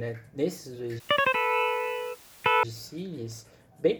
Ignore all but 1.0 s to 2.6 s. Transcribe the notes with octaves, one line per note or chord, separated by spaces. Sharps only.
D5
C#5
C5
A4 B4
A4 B4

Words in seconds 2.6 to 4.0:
desfiles bem